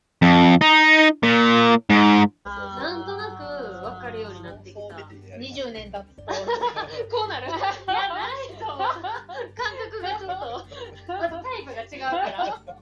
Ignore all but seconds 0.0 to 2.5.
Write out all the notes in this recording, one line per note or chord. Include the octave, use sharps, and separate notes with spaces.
F2
D#4
A#2
G#2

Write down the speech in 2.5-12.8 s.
なんとなく分かるようになってきた。そう見てやります20年経つと。こうなる。いやないと思う。感覚がちょっと。まずタイプが違うから。